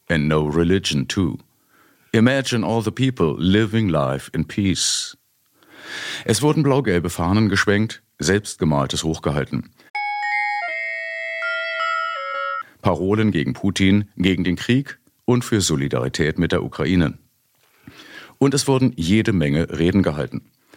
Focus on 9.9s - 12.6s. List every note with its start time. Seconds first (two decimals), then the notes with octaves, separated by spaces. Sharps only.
9.95 G#5 C#7
10.23 A#6
10.32 C7
10.62 F5
10.68 E5
11.42 F6
11.80 E6
12.16 C#5
12.34 C#5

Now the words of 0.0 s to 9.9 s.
And no religion too. Imagine all the people living life in peace. Es wurden blau-gelbe Fahnen geschwenkt, selbstgemaltes hochgehalten.